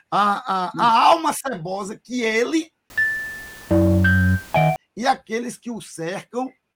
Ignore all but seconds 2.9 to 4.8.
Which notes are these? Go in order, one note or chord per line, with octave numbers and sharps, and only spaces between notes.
A6
F#2 E4 D5
G6
D#3 D#5 E5 F#5 G#5 D7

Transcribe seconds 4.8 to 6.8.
e aqueles que o cercam